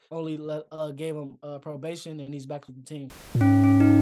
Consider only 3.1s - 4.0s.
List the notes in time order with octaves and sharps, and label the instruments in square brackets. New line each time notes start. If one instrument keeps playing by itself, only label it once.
[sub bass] A#2
[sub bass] G#2 [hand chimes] C#4
[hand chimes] C#4
D#4